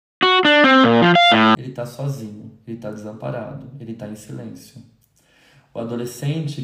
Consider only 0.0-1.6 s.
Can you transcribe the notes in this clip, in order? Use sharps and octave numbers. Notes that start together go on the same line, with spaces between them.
F#4
D4
C4
A#2
F3
F5
A2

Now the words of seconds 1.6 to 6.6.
ele está sozinho, ele está desamparado, ele está em silêncio. O adolescente